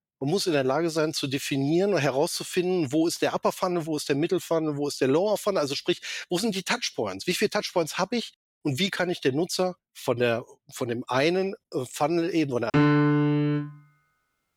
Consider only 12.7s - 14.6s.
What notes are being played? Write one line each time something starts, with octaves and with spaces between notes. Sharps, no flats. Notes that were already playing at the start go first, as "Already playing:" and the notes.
D3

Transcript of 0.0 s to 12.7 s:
Man muss in der Lage sein, zu definieren und herauszufinden, wo ist der Upper Funnel, wo ist der Middle Funnel, wo ist der Lower Funnel. Also sprich, wo sind die Touchpoints? Wie viele Touchpoints habe ich? Und wie kann ich den Nutzer von der, von dem einen äh, Funnel-Ebene, von der